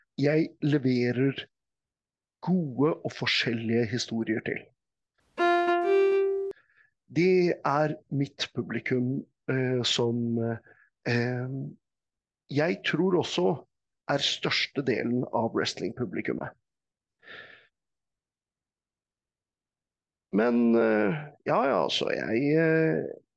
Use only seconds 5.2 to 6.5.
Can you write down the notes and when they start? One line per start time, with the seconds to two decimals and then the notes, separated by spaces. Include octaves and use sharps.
5.38 F4
5.83 G4